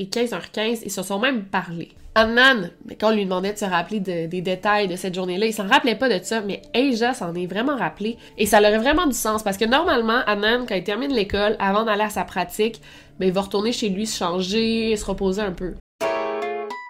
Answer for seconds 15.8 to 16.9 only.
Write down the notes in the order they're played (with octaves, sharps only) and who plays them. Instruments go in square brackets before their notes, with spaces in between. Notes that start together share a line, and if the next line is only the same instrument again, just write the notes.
[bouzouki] A3 G#4 C#5 [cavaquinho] E4 G4 A#4
[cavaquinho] F4
B5